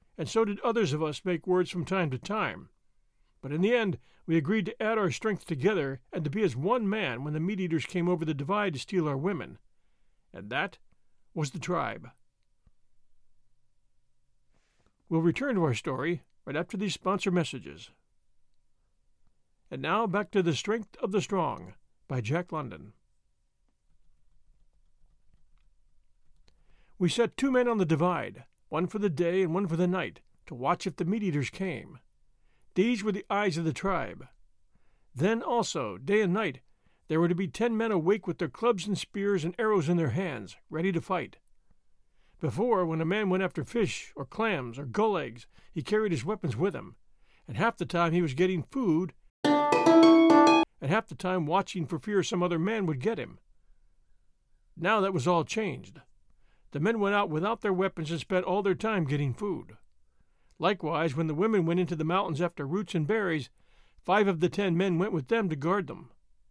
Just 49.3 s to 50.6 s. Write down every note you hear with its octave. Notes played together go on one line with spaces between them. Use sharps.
D4
B4
E4
C#6
D4
G#5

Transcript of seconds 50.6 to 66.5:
and half the time watching for fear some other man would get him. Now that was all changed. The men went out without their weapons and spent all their time getting food. Likewise, when the women went into the mountains after roots and berries, five of the ten men went with them to guard them.